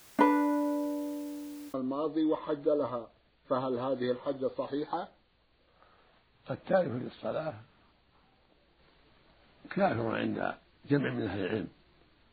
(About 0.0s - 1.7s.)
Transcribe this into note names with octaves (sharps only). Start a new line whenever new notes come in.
D4 B4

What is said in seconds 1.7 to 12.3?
الماضي وحج لها. فهل هذه الحجة صحيحة؟ التارك للصلاة كافر عند جمع من أهل العلم